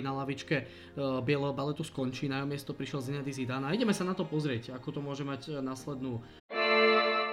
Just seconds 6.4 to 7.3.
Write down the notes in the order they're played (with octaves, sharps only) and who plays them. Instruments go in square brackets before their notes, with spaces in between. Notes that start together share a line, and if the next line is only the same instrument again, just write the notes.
[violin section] A3 F4 D5 E6 C7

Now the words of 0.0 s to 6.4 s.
na lavičke e, bieleho baletu skončí, na jeho miesto prišiel Zinedine Zidane a ideme sa na to pozrieť, ako to môže mať e, následnú